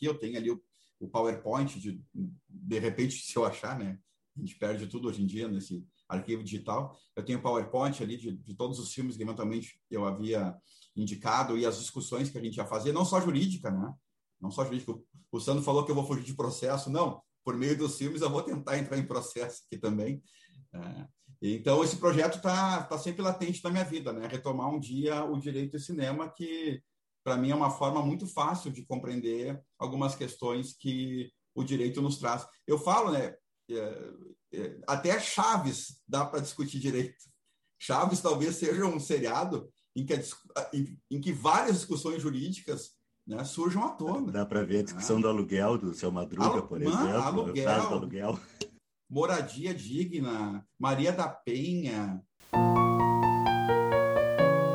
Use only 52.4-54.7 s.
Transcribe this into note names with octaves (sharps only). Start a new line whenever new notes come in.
A#2 F3 A5
C#6
A#5
A5
G5
A#4
C#5
D5
C#3 E3 C#5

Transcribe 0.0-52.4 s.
Eu tenho ali o, o PowerPoint de de repente se eu achar, né? A gente perde tudo hoje em dia nesse arquivo digital. Eu tenho PowerPoint ali de, de todos os filmes que eventualmente eu havia indicado e as discussões que a gente ia fazer, não só jurídica, né? Não só jurídica. O Sandro falou que eu vou fugir de processo. Não, por meio dos filmes eu vou tentar entrar em processo aqui também. É, então, esse projeto está tá sempre latente na minha vida, né? Retomar um dia o direito de cinema, que para mim é uma forma muito fácil de compreender algumas questões que o direito nos traz. Eu falo, né? É, é, até Chaves dá para discutir direito. Chaves talvez seja um seriado em que, em que várias discussões jurídicas né, surjam à tona. Dá para ver a discussão ah. do aluguel do seu Madruga, por exemplo. Aluguel, aluguel. Moradia digna, Maria da Penha,